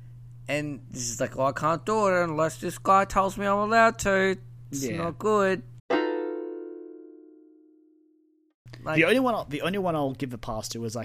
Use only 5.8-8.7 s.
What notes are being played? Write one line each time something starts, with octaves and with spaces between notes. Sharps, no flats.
D#4 F4 F#4 A4 B4